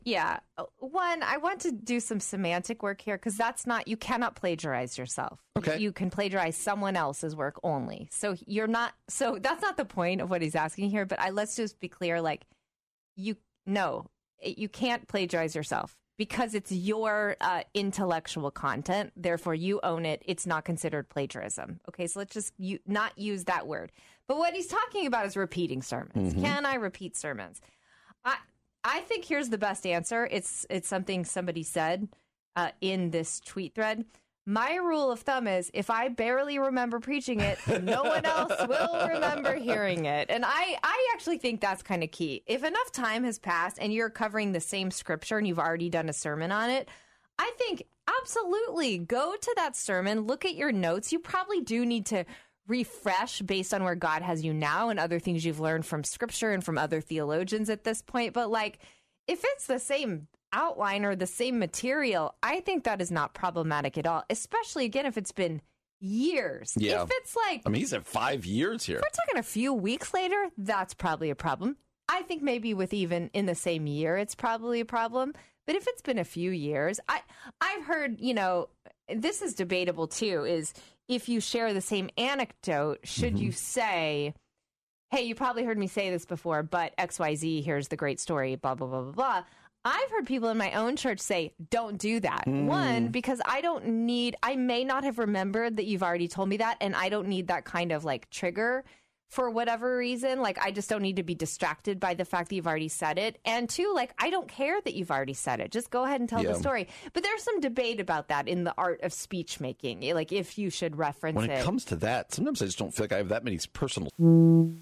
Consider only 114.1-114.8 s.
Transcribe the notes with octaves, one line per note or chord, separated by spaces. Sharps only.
E3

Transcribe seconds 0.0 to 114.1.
Yeah. One, I want to do some semantic work here because that's not, you cannot plagiarize yourself. Okay. You can plagiarize someone else's work only. So you're not, so that's not the point of what he's asking here, but I, let's just be clear like, you, no, you can't plagiarize yourself because it's your uh, intellectual content. Therefore, you own it. It's not considered plagiarism. Okay. So let's just you, not use that word. But what he's talking about is repeating sermons. Can I repeat sermons? I I think here's the best answer. It's it's something somebody said uh, in this tweet thread. My rule of thumb is if I barely remember preaching it, no one else will remember hearing it. And I, I actually think that's kind of key. If enough time has passed and you're covering the same scripture and you've already done a sermon on it, I think absolutely go to that sermon, look at your notes. You probably do need to refresh based on where God has you now and other things you've learned from scripture and from other theologians at this point. But like, if it's the same outline or the same material, I think that is not problematic at all, especially again if it's been years. Yeah. If it's like I mean, he's at five years here. If we're talking a few weeks later, that's probably a problem. I think maybe with even in the same year, it's probably a problem. But if it's been a few years, I I've heard, you know, this is debatable too, is if you share the same anecdote, should you mm-hmm. say, Hey, you probably heard me say this before, but XYZ, here's the great story, blah, blah, blah, blah, blah. I've heard people in my own church say, don't do that. One, because I don't need, I may not have remembered that you've already told me that, and I don't need that kind of like trigger for whatever reason. Like, I just don't need to be distracted by the fact that you've already said it. And two, like, I don't care that you've already said it. Just go ahead and tell Yeah. the story. But there's some debate about that in the art of speech making, like if you should reference when it. it comes to that, sometimes I just don't feel like I have that many personal